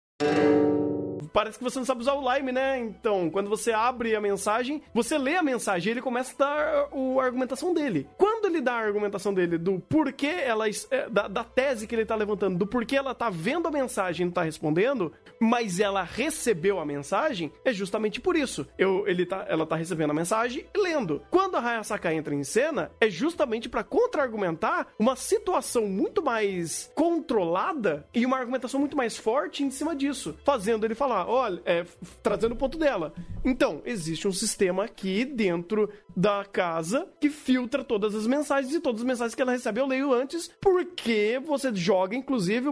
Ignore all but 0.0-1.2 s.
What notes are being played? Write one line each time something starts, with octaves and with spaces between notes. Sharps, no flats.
G2 A#2 D3 D#3 F#3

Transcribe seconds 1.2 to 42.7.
parece que você não sabe usar o Lime, né? Então, quando você abre a mensagem, você lê a mensagem e ele começa a dar o, a argumentação dele. Quando ele dá a argumentação dele do porquê ela. é, Da, da tese que ele tá levantando, do porquê ela tá vendo a mensagem e não tá respondendo, mas ela recebeu a mensagem, é justamente por isso. Eu, ele tá, ela tá recebendo a mensagem e lendo. Quando a Hayasaka entra em cena, é justamente pra contra-argumentar uma situação muito mais controlada e uma argumentação muito mais forte em cima disso, fazendo ele falar, olha, é, trazendo o ponto dela. Então, existe um sistema aqui dentro da casa que filtra todas as mensagens e todas as mensagens que ela recebe eu leio antes, porque você joga inclusive o